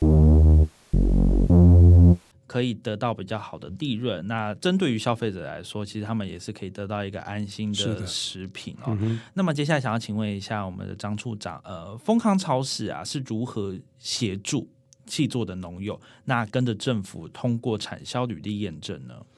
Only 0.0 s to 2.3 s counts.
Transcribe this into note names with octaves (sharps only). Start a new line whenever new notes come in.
D#2
F#1
F2